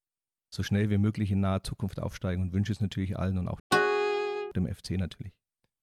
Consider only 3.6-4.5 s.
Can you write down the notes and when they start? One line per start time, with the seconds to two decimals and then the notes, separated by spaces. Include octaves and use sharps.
3.72 F#4 G#4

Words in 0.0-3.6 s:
so schnell wie möglich in naher Zukunft aufsteigen und wünsche es natürlich allen und auch